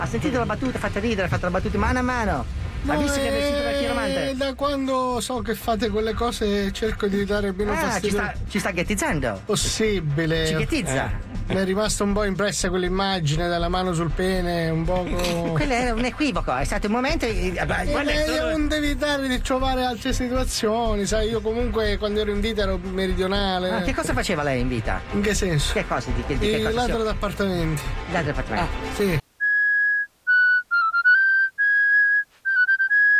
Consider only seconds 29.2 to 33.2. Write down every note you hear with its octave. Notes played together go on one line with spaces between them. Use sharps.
G#6
F#6
F6
E6
F6
F#6
G6
G#6
G6
F#6
G6
G6
G#6